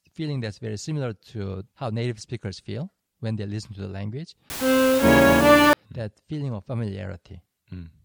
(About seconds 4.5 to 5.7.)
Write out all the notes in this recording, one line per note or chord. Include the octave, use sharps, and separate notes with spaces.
C4 C5
D#2 C#3 E3 G3 A#3 C#4 C#5
D4 D5